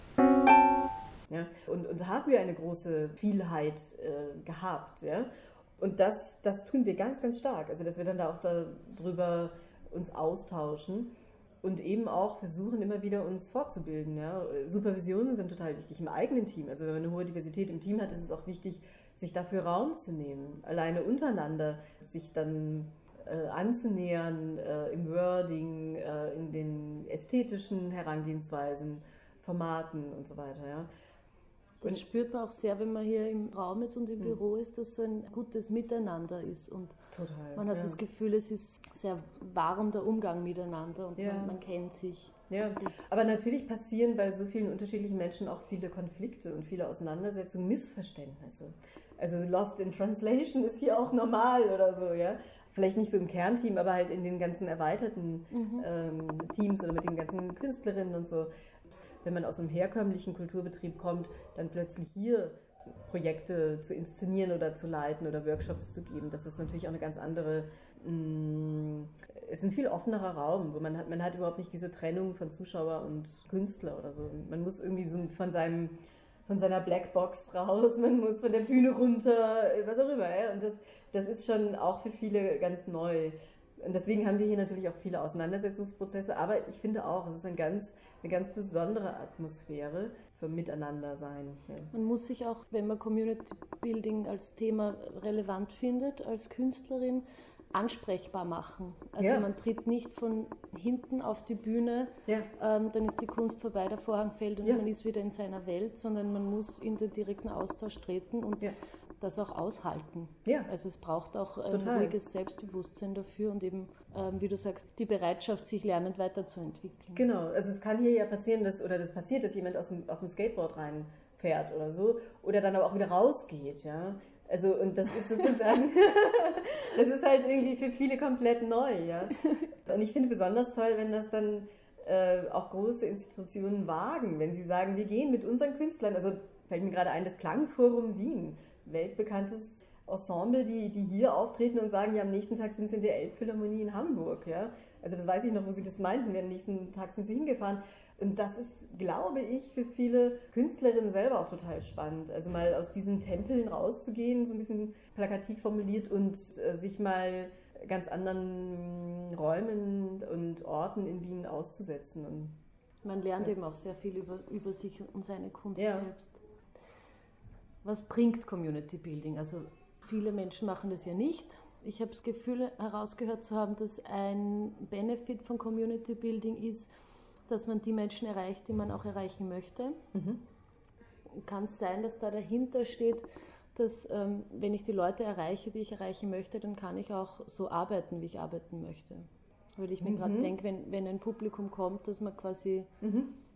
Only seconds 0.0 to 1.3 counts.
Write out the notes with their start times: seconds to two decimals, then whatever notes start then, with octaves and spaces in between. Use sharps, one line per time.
0.18 C4 C#4 F#4
0.47 G5 A5